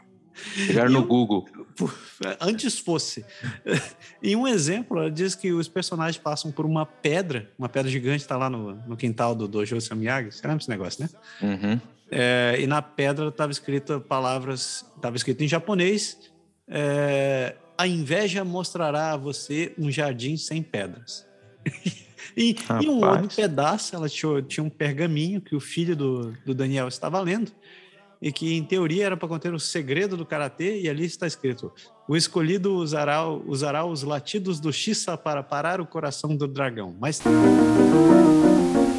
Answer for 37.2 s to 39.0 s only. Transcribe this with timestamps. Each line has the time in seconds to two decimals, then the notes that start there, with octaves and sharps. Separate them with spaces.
37.25 A#2 D#4
37.42 G3 B3
37.58 A#2
37.75 G3 B3
37.92 D#3 E4
38.09 F#3 B3 D4 F4
38.25 D#3 D#4
38.41 F#3 B3 D4 F4
38.58 F3 C4
38.75 A#3 C#4 F4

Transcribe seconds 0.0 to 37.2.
Pegaram no Google. Antes fosse. em um exemplo, ela diz que os personagens passam por uma pedra, uma pedra gigante está lá no, no quintal do Dojo Samyagi. Você lembra esse negócio, né? Uhum. É, e na pedra estava escrita palavras, estava escrito em japonês, é, a inveja mostrará a você um jardim sem pedras. e, e, um outro pedaço, ela tinha, tinha, um pergaminho que o filho do, do Daniel estava lendo, e que em teoria era para conter o segredo do karatê, e ali está escrito: o escolhido usará, usará os latidos do Shissa para parar o coração do dragão, mas